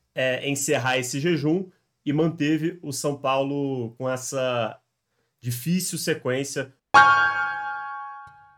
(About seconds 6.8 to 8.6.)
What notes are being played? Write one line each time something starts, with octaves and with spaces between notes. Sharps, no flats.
G#5 C#6 F6 G6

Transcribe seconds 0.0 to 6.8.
é, encerrar esse jejum e manteve o São Paulo com essa difícil sequência.